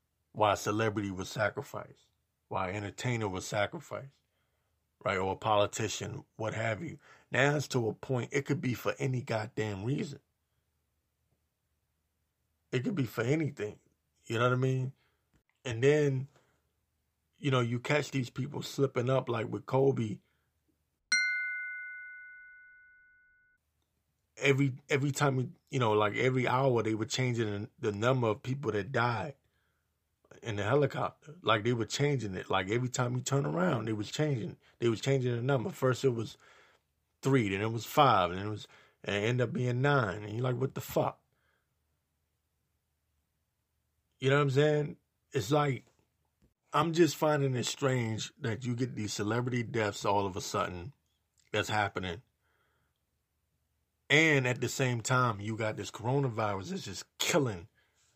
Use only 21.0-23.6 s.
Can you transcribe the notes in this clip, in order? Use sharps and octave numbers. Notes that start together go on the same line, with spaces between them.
F#6 C7